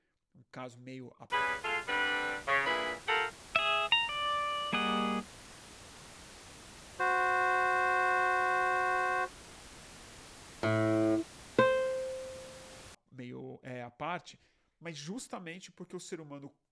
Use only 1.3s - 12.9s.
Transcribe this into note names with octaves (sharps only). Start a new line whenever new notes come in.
C#3 G3 G#4 B4
G#3 F4 A4 F5
D3 G3 C4 B4
C#3
A#2 D3 E3 E4 G#4 B4
F4 G4 A4 A#4 F5 F#5
G#4 E5
A#5
D5
G3 A#3 G#4 D#5 F#5
F#4 C5
A2
C5